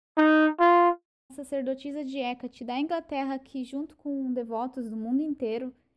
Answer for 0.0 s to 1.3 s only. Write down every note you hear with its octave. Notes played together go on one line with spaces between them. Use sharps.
D#4
F4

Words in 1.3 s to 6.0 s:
sacerdotisa de Hecate da Inglaterra que, junto com devotos do mundo inteiro,